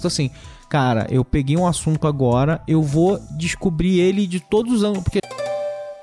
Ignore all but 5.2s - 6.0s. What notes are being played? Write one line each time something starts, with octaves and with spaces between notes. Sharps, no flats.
G5
C5
D5
G5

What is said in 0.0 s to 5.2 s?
Então, assim, cara, eu peguei um assunto agora, eu vou descobrir ele de todos os ângulos, porque